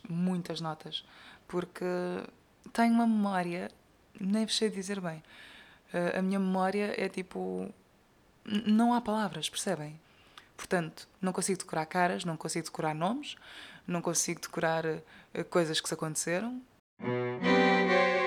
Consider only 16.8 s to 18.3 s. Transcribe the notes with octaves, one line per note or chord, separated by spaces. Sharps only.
B2
F#3 B3 C4 D4 G4 B4
F#4 G4 C5 C#5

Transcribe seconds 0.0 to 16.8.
Muitas notas. Porque tenho uma memória, nem vos sei dizer bem. Uh, a minha memória é tipo. Não há palavras, percebem? Portanto, não consigo decorar caras, não consigo decorar nomes, não consigo decorar uh, coisas que se aconteceram.